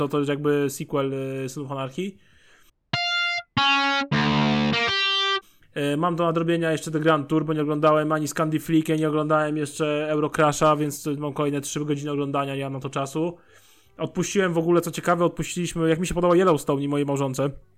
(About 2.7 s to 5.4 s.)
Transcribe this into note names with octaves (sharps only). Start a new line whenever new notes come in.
F5
C#4
D2
A#3
G4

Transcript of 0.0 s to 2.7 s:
to, to jest jakby sequel y, Synów Anarchii.